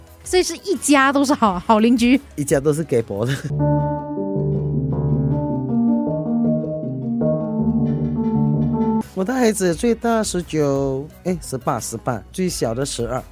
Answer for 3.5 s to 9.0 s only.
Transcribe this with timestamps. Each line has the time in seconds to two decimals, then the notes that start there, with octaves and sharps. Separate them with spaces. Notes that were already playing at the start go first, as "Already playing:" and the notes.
Already playing: D2
3.59 D4
3.78 D4
3.98 D4
4.16 G3
4.35 D2
4.55 D2
4.74 C3
4.92 D2
5.12 C3
5.31 D4
5.50 C3
5.69 A#3
5.87 D4
6.07 D#3
6.25 A#3
6.44 D#3
6.64 D#3
6.83 C3
7.02 A#3
7.21 D#3
7.40 A3
7.59 D#2
7.78 D3
7.97 D#2
8.16 A3
8.35 D3
8.54 D#2
8.73 A3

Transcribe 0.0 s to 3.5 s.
所以是一家都是好好邻居，一家都是给薄的。